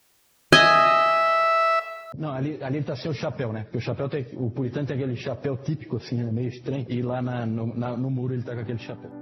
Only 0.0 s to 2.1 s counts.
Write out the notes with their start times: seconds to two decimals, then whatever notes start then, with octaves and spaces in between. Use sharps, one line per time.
0.52 D#5 E5 G#5